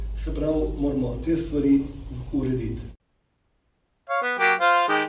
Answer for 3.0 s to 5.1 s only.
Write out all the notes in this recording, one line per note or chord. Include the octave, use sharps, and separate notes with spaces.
C#5 F5
B3
F#3 A#3 G4
F4 C5 F5
D#3 G#3 G4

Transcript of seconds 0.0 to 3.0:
se pravi, moramo te stvari urediti.